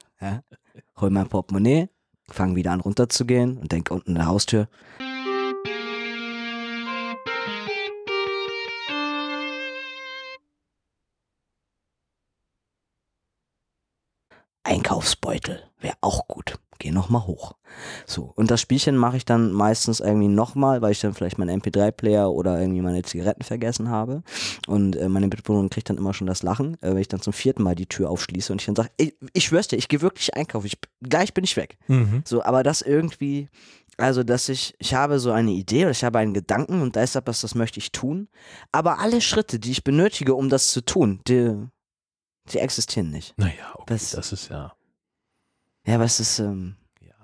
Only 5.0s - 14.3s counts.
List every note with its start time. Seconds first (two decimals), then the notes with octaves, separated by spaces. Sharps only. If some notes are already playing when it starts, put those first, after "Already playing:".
Already playing: C4
5.25 G4
5.65 A#3 G#4
6.86 C5
7.27 C4 A#4
7.47 G#3
7.67 G4 G#4
8.07 G4 A#4
8.27 A#4
8.48 A#4
8.68 A#4
8.88 D4 C5